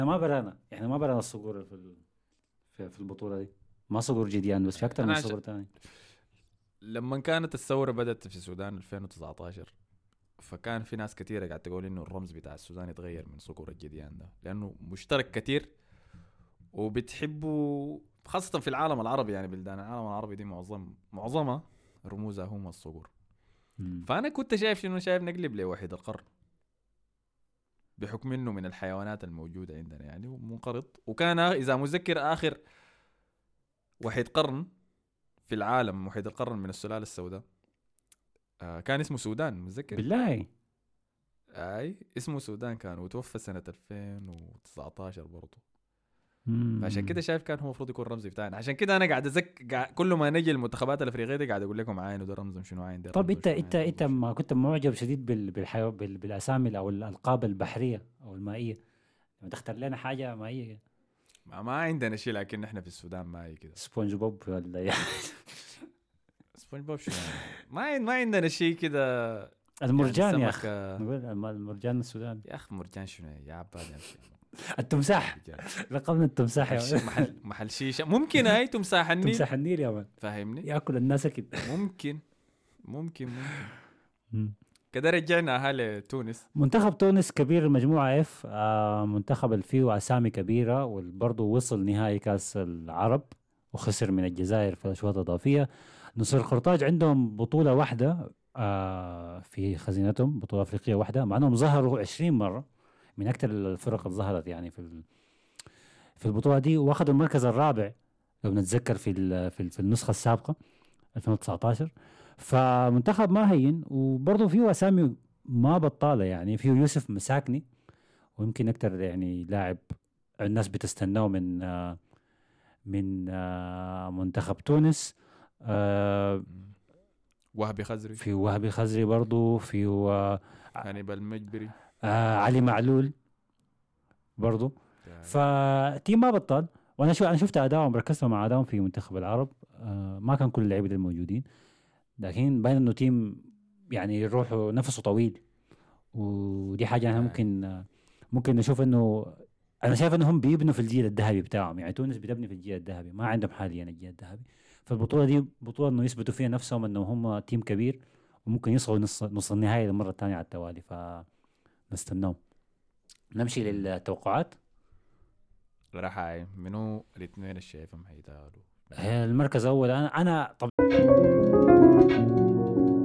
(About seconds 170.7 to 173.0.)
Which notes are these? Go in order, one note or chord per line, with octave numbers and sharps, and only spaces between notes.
C#4 B4
C5
C3
C#5
F3
C5
G#3 C5
G#4
C#4
F4
C3 E4
C#4 F#4
A#2
F#3
A#3
C#4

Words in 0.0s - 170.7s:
ما برأنا إحنا ما برأنا الصقور في في, في البطولة دي. ما صقور جديان بس في أكثر من صقور ثاني لما كانت الثورة بدأت في السودان 2019 فكان في ناس كثيرة قاعد تقول إنه الرمز بتاع السودان يتغير من صقور الجديان ده لأنه مشترك كثير وبتحبوا خاصة في العالم العربي يعني بلدان العالم العربي دي معظم معظمها رموزها هم الصقور. فأنا كنت شايف انه شايف نقلب لوحيد القرن. بحكم إنه من الحيوانات الموجودة عندنا يعني ومنقرض. وكان إذا مذكر آخر وحيد قرن في العالم وحيد القرن من السلالة السوداء. آه كان اسمه سودان متذكر؟ بالله. أي اسمه سودان كان وتوفى سنة 2019 برضه. فعشان كده شايف كان هو المفروض يكون رمزي بتاعنا عشان كده أنا قاعد ازك قاعد كل ما نجي المنتخبات الأفريقية دي قاعد أقول لكم عين وده رمزهم شنو عين ده طب انت انت أنت ما كنت معجب شديد بال بالحيو... بال... بالأسامي أو الألقاب البحرية أو المائية؟ لما تختار لنا حاجة مائية. ما, ما عندنا شيء لكن إحنا في السودان ما هي كده. سبونج بوب ولا يعني؟ سبونج بوب شنو يعني؟ ما ما عندنا شيء كده. المرجان يا أخي. نقول المرجان السوداني. يا اخ مرجان شنو؟ يا عباد. التمساح. لقبنا التمساح يا. محل محل شيشه ممكن هاي تمساح النيل؟ تمساح النيل يا man فاهمني ياكل الناس أكيد. ممكن. ممكن ممكن. كده رجعنا أهل تونس. منتخب تونس كبير المجموعة اف آه منتخب اللي فيه اسامي كبيرة وبرضه وصل نهائي كأس العرب وخسر من الجزائر في الأشواط الإضافية. نصر قرطاج عندهم بطولة واحدة آه في خزينتهم بطولة أفريقية واحدة مع أنهم ظهروا 20 مرة من أكثر الفرق اللي ظهرت يعني في في البطولة دي. وأخذوا المركز الرابع لو نتذكر في في النسخة السابقة. 2019 فمنتخب ما هين وبرضه فيه اسامي ما بطاله يعني فيه يوسف مساكني ويمكن أكثر يعني لاعب الناس بتستناه من آه، من آه، منتخب تونس. آه، وهبي خزري. في وهبي خزري برضه في آه، هانيبال المجبري آه، علي معلول برضه ف team ما بطل وأنا شو أنا شفت ادائهم ركزت مع ادائهم في منتخب العرب. آه ما كان كل اللعيبة دي الموجودين لكن باين إنه team يعني روحه نفسه طويل. ودي حاجة أنا آه. ممكن آه ممكن نشوف إنه أنا شايف إنهم بيبنوا في الجيل الذهبي بتاعهم. يعني تونس بتبني في الجيل الذهبي. ما عندهم حاليا الجيل الذهبي. فالبطولة دي بطولة إنه يثبتوا فيها نفسهم إنه هم team كبير وممكن يصلوا نص نص النهائي للمرة الثانية على التوالي. فنستناهم. نمشي للتوقعات. راح هاي منو الاثنين اللي شايفهم هيتقالوا هي المركز الأول أنا أنا طب